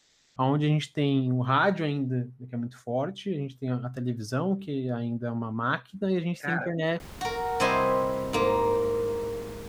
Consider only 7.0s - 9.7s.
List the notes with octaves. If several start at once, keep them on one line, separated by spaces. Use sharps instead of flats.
F#4 A#4
C3 G3 E4 C5 D#5 G#5
G#2 A#3